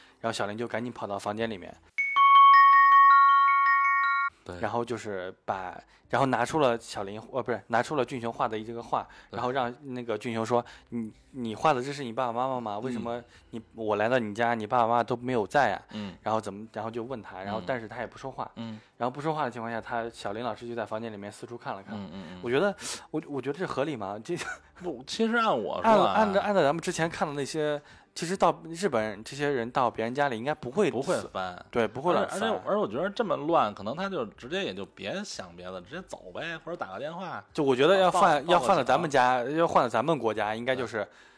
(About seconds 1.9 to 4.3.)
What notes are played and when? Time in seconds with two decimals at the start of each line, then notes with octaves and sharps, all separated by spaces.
1.98 C#7
2.16 C#6
2.35 C#6
2.54 A#6
2.73 A#6
2.92 C#6
3.10 F6
3.29 C#6
3.48 C#7
3.66 A#6
3.84 C#7
4.04 F6